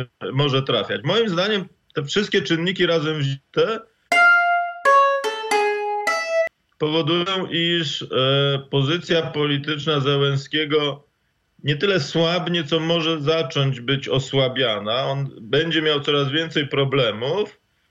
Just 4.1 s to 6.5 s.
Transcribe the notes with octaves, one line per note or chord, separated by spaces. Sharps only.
F5
C#5
A4
G#4
E5